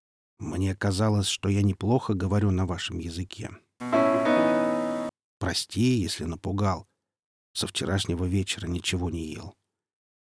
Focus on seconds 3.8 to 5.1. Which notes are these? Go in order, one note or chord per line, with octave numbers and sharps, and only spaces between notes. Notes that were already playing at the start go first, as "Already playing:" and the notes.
Already playing: B2
A2 C#4 E4
A2
B3 D#4
E3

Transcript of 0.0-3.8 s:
«Мне казалось, что я неплохо говорю на вашем языке.